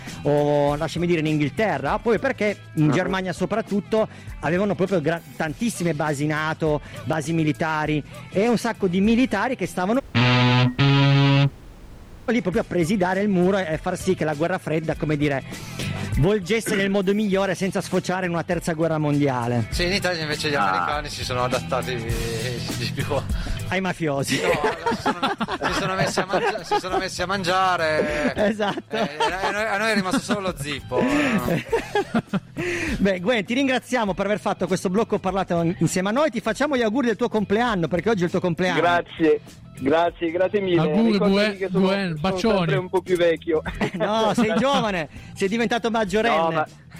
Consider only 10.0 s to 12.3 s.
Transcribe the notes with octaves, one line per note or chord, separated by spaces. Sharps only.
A#2
B2
C#3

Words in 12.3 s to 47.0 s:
lì proprio a presidare il muro e far sì che la guerra fredda, come dire, volgesse nel modo migliore senza sfociare in una terza guerra mondiale. Sì, in Italia invece gli Ah. americani si sono adattati eh, di più. No, Ai mafiosi. si, sono, si sono messi a mangia- si sono messi a mangiare. Esatto. Eh, a, noi, a noi è rimasto solo lo zippo. Beh, Gwen, ti ringraziamo per aver fatto questo blocco parlato in- insieme a noi. Ti facciamo gli auguri del tuo compleanno perché oggi è il tuo compleanno. Grazie, grazie, grazie mille. Auguri, Gwen- che sono, sono bacioni. sempre un po' più vecchio. No, sei giovane, sei diventato maggiorenne. No, ma,